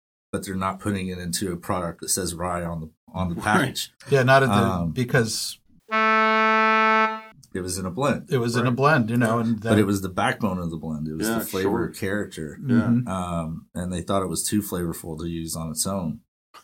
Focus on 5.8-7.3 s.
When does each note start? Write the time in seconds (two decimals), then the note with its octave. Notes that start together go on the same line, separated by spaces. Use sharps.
5.91 A3